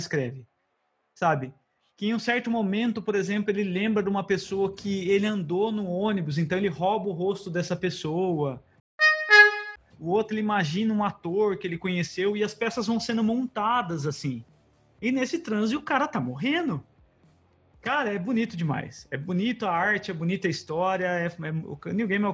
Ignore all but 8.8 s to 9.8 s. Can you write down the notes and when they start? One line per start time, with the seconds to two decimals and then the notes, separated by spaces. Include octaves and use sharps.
9.00 D#5
9.30 G#4